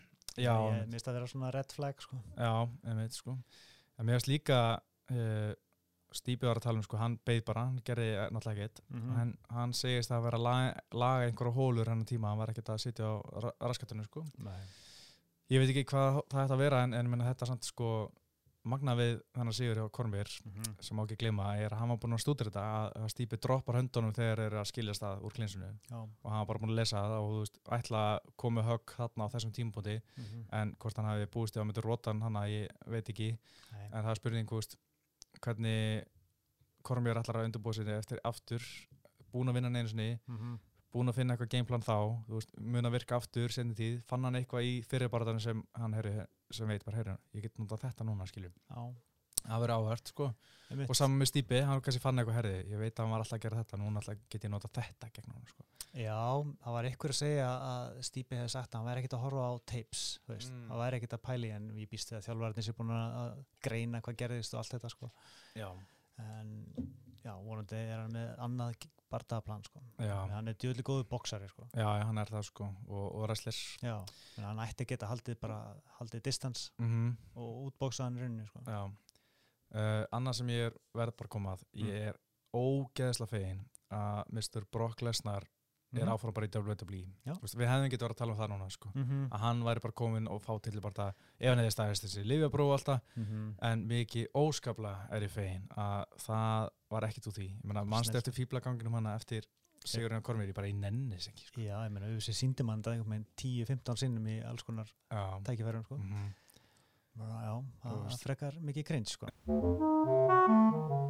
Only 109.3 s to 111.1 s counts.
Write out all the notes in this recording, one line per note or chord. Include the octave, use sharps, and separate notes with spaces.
D2
F2
D#4
C3
F#4
A3
D#3
C#3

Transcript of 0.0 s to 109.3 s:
Ég mist að vera svona red flag, sko. Já, einmitt sko en mér finnst líka uh, Stípi var að tala um sko, hann beið bara hann gerði náttúrulega ekkert Mm en hann segist að vera að laga, laga einhverja hólur hennar tíma, hann var ekkert að sitja á ra raskatunum sko Nei. ég veit ekki hvað það ætti að vera en, en ég meina, þetta samt sko magna við þannig sigur hjá Kormir Mm -hmm. sem má ekki gleyma er að hann var búin að stúdur þetta að, að Stípi droppar höndunum þegar eru að skilja stað úr klinsunu Já. og hann var bara búin að lesa það og þú veist, ætla að koma högg þarna á þessum tímapunkti Mm -hmm. en hvort hann hafi búist að mynda rótan hann að ég veit ekki en það er spurning, þú veist, hvernig Kormjör ætlar að undirbúa sinni eftir aftur, búin að vinna sinni, Mm -hmm. búin að finna eitthvað gameplan þá, veist, mun að virka aftur senni tíð, fann hann eitthvað í fyrirbarðan sem hann heyri, sem veit bara, heyri, ég get notað þetta núna, skiljum. Já. Það verður áhört, sko. Einmitt. Og saman með Stípi, hann kannski fann eitthvað herði, ég veit að hann var alltaf að gera þetta, núna alltaf get ég notað þetta gegn hann, sko. Já, það var ykkur að segja að Stípi hefði sagt að hann væri ekkert að horfa á tapes, Mm. hann væri ekkert að pæli en við að þjálfvarnir sé búin að greina hvað gerðist og allt þetta, sko. Já. En já, vonandi er hann með annað barndagaplan, sko. Já, Hann er djöðli góður boksari, sko. já, hann er það, sko, og, og wrestler. Já, en hann ætti að geta haldið bara, haldið distance Mm og útbóksað hann í rauninni, sko. Uh, annað sem ég er verð bara að koma að, ég er ógeðslega fegin að Mr. Brock Lesnar er Mhm. áfram bara í WWE veist, við hefðum getið verið að tala um það núna sko. Mhm. að hann væri bara komin og fá til bara ef hann hefði stæðist þessi Livjabróf alltaf Mhm. en mikið óskaplega er ég fegin að það var ekkit úr því mannstu eftir fíblaganginum hana eftir Sigurinn Kormir, ég bara í nennis ekki sko. Já, ég meina, við síndi mann þetta einhvern veginn 10-15 sinnum í alls konar tækifærum, sko. mhm. Bara, Já, það veist. frekar mikið cringe, sko.